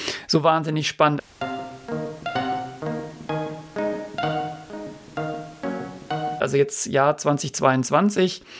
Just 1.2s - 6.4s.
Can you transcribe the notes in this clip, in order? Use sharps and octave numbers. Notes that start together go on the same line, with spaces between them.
C3 F5
D#3 A#3
F5
C3 F#5
D#3 A#3
D#3 G#5
G#3 D#4
F5
D#3 F#5
G#3 D#4
D#3 F5
F#3 A#3 C#4
D#3 F#5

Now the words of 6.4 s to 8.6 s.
Also jetzt Jahr 2022,